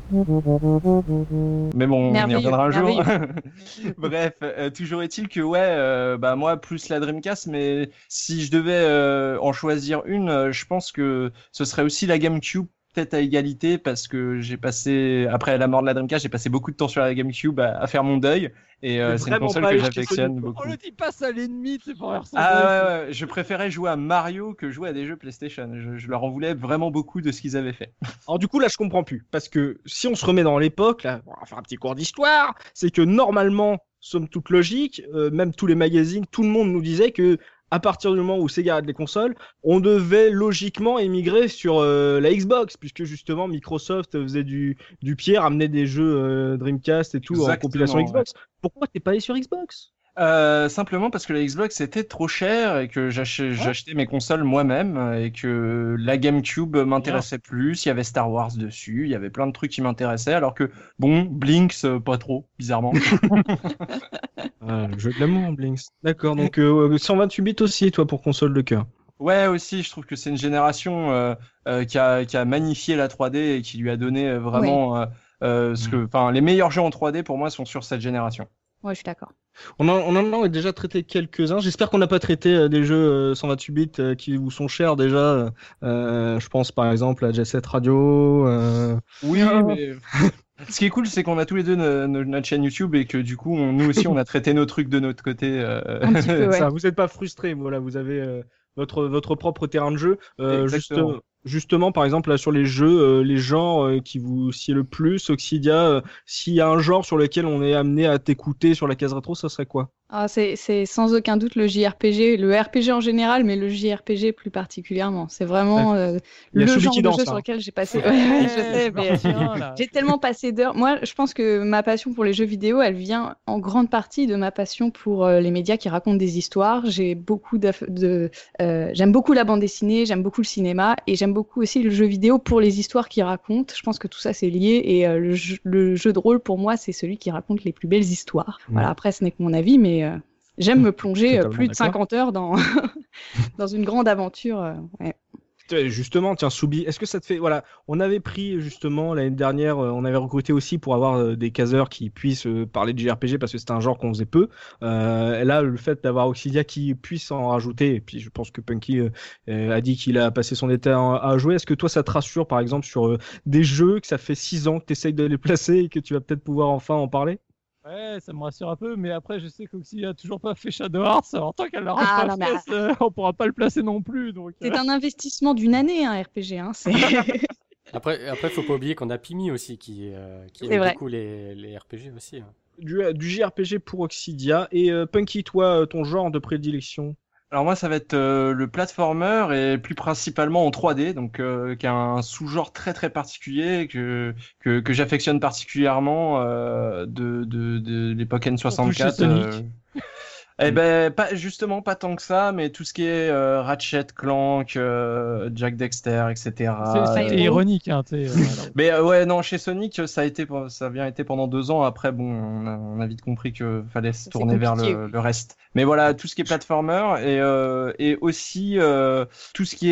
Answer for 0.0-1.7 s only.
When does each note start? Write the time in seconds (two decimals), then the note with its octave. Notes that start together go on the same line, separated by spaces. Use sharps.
0.10 G3
0.27 D#3
0.44 D3
0.61 D#3
0.83 F#3
1.07 D#3
1.29 D#3